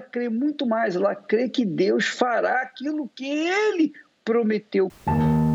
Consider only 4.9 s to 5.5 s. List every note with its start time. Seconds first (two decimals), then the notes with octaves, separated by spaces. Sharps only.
5.07 D#2 A5